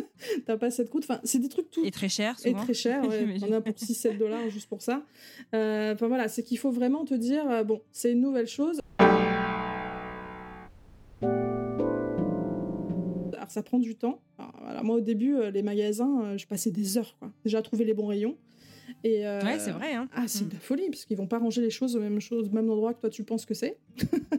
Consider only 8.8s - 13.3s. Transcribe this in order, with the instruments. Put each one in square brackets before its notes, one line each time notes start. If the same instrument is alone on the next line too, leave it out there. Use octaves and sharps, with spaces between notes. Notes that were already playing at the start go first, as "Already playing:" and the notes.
[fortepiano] B1 G3 A3 G5
[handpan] A#2 A3 B3 G4 D5 F#5
D4 E4 A4 B4 C5
E3 F3 G3 C#4 D#4 F4
F3 F#3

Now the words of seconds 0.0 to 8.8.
T'as pas cette croûte. Enfin, c'est des trucs tout. Et très cher, souvent. Et très cher, ouais. On a pour 6-7 dollars juste pour ça. Euh, enfin voilà, c'est qu'il faut vraiment te dire, bon, c'est une nouvelle chose.